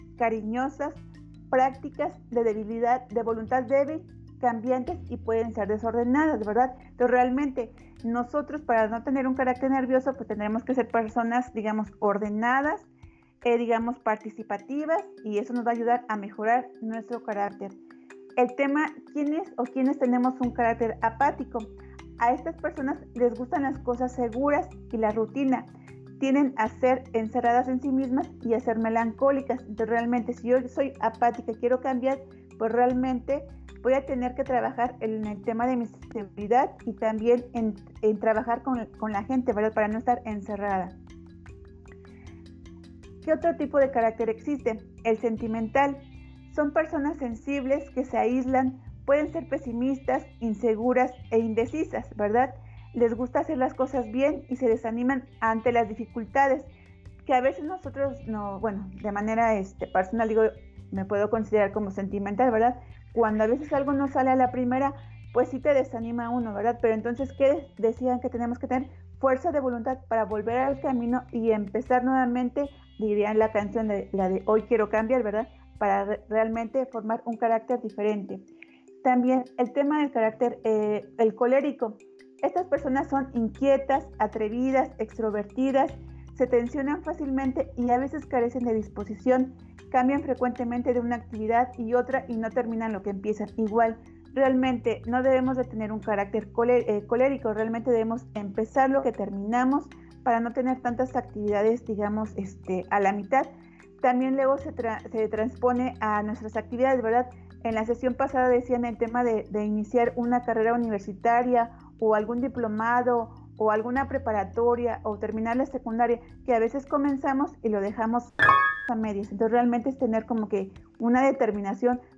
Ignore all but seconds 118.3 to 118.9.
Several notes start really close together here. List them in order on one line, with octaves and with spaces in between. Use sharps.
A6 G#6 D#6 C#6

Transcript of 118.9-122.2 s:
a medias. Entonces realmente es tener como que una determinación